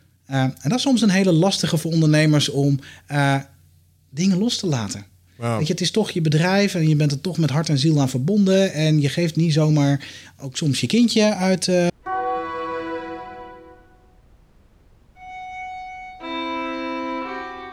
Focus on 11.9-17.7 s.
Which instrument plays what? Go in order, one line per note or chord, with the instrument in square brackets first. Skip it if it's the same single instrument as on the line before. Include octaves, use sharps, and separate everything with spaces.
[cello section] E4 B4 [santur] F#4
[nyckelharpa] F#5
C4 E4
F#4 G4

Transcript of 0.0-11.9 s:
Uh, en dat is soms een hele lastige voor ondernemers om uh, dingen los te laten. Wow. Weet je, het is toch je bedrijf en je bent er toch met hart en ziel aan verbonden. En je geeft niet zomaar ook soms je kindje uit,